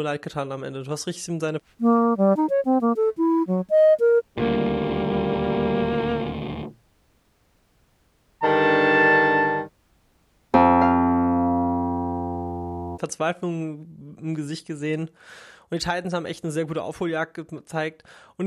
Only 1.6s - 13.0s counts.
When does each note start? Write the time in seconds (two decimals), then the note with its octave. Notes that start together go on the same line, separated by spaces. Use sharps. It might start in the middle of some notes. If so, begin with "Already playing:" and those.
1.81 A#3
2.17 G3
2.37 D#4
2.50 C#5
2.65 C4
2.81 A#3
2.96 A4
3.18 E4
3.47 F#3
3.70 D#5
4.00 A#4
4.38 D#1 D2 A#2 G3 A#3
8.43 G2 D3 D#3 A5
10.54 F2
10.81 F5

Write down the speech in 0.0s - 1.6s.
leid getan am Ende. Du hast richtig seine